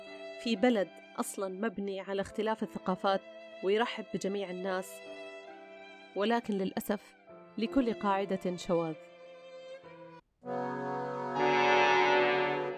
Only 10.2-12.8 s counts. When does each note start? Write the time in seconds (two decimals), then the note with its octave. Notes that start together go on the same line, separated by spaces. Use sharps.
10.44 C#3 F#3 B3
11.36 D3 F#4 G#5 A#5